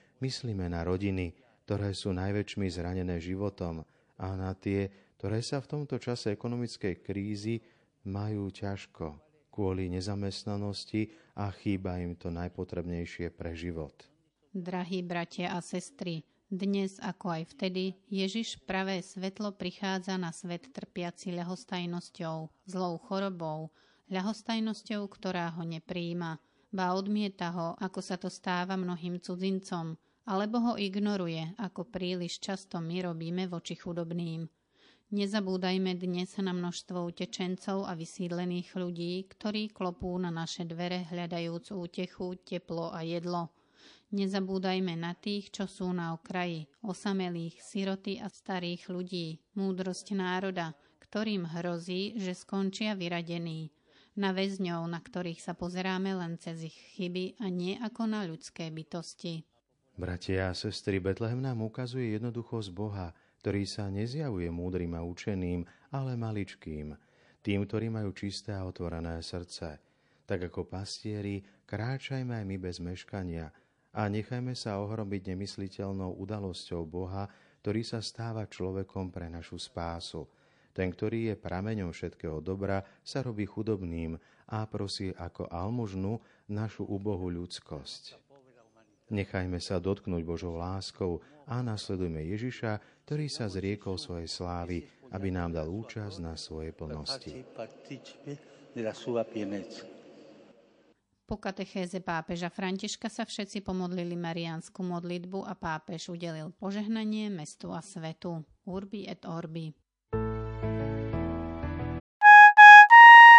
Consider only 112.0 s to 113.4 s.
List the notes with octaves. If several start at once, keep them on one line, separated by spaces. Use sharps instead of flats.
G#5
G#5
A#5